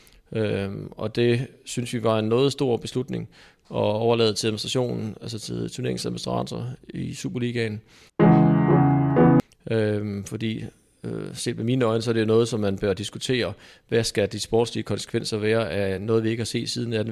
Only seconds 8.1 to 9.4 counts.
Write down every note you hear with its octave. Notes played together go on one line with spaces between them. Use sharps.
E2 C#3 E3 G#3
E2 C#3 E3
C#3 E3 B3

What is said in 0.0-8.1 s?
Øh, og det synes vi var en noget stor beslutning og overlade til administrationen, altså til turneringsadministrator i Superligaen,